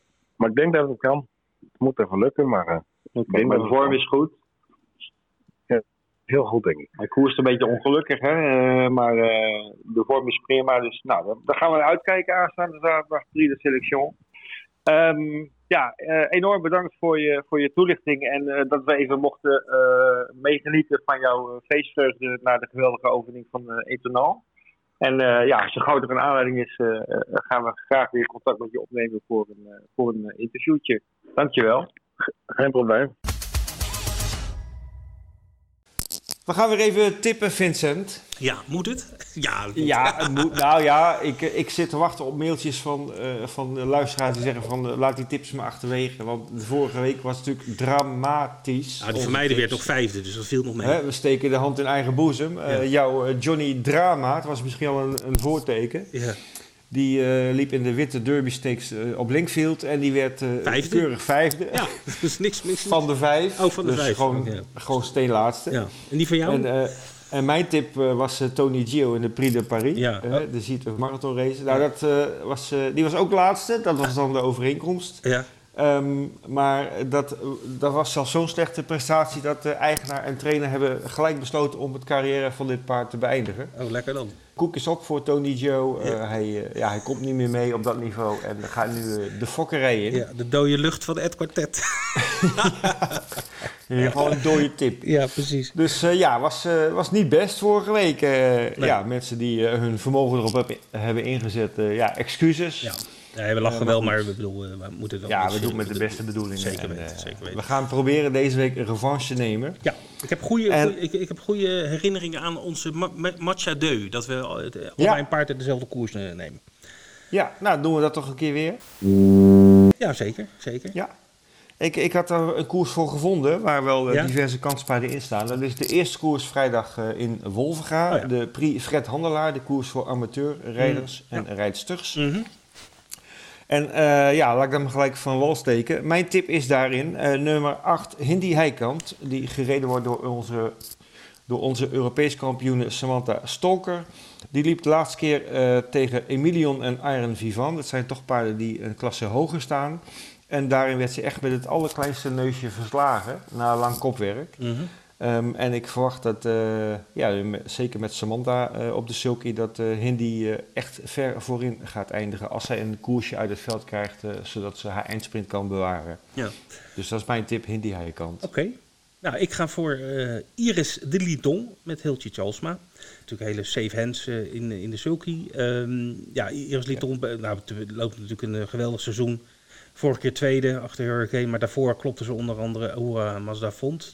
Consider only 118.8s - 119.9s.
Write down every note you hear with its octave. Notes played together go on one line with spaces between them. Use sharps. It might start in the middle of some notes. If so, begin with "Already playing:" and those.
G2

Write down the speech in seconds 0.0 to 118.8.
Maar ik denk dat het kan. Het moet even lukken, maar Ik denk maar de het vorm is goed. heel goed, denk ik. Hij koerst een beetje ongelukkig, hè? maar de vorm is prima. Dus nou, daar- gaan we uitkijken aanstaande zaterdag, drie de selectie. Ehm, ja, eh, enorm bedankt voor je, voor je toelichting en eh, dat we even mochten eh, meegenieten van jouw feestvreugde na de geweldige overwinning van uh, Etonal. En eh, ja, zo gauw er een aanleiding is, gaan we graag weer contact met je opnemen voor een, voor een interviewtje. Dankjewel. Geen probleem. We gaan weer even tippen, Vincent. Ja, moet het? Ja, dat moet. Ja, het moet, nou ja, ik, ik zit te wachten op mailtjes van, eh, van de luisteraars die zeggen van eh, laat die tips maar achterwege. Want de vorige week was het natuurlijk dramatisch. Nou, die van mij werd ook vijfde, dus dat viel nog mee. Hè, we steken de hand in eigen boezem. Eh, Ja. Jouw Johnny Drama, het was misschien al een, een voorteken. Ja. Die eh, liep in de witte derby stakes eh, op Linkfield en die werd eh, Vijfde? keurig vijfde. ja, is niks mis. Van de vijf. Oh, van de dus vijf, Gewoon, gewoon steenlaatste. Ja. En die van jou? En, en mijn tip was Tony Gio in de Prix de Paris. Ja. eh, de Zito Marathon Race. Nou, dat, was, die was ook laatste. Dat was dan de overeenkomst. ja. Ehm, maar dat, dat was zelfs zo'n slechte prestatie dat de eigenaar en trainer hebben gelijk besloten om het carrière van dit paard te beëindigen. Oh, lekker dan. Koek is op voor Tony Joe. Eh, Ja. hij, eh, ja, hij komt niet meer mee op dat niveau en gaat nu eh, de fokkerij in. Ja, de dode lucht van Ed Quartet. In ieder geval een dode tip. ja, precies. Dus ja, was, was niet best vorige week. Ja, mensen die hun vermogen erop heb- hebben ingezet, ja, excuses. Ja. Ja, we lachen Eh, wel, maar we, bedoel, eh, we moeten wel... Ja, we doen het met de beste bedoelingen. Zeker En, weten, eh, zeker weten. We gaan proberen deze week een revanche te nemen. Ja, ik heb goede, En- ik, ik heb goede herinneringen aan onze ma ma- match à deux. Dat we allebei Ja. een paard uit dezelfde koers nemen. Ja, nou doen we dat toch een keer weer.